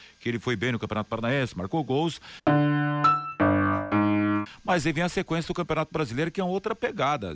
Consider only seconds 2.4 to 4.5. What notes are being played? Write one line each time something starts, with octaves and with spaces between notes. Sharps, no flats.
D3
E6
G1
G#2